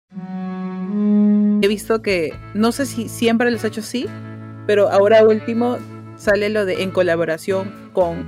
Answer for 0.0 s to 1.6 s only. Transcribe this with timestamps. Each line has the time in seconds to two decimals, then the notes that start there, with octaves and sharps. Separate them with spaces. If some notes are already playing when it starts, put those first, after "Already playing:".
0.14 F#3
0.87 G#3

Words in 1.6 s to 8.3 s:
he visto que, no sé si siempre les has hecho así, pero ahora último sale lo de en colaboración con,